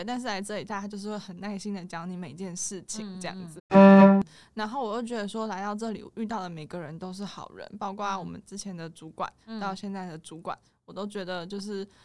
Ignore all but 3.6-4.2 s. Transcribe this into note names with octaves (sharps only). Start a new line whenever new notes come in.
G3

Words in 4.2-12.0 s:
嗯然后我又觉得说，来到这里遇到的每个人都是好人，包括嗯我们之前的主管、嗯到现在的主管，我都觉得就是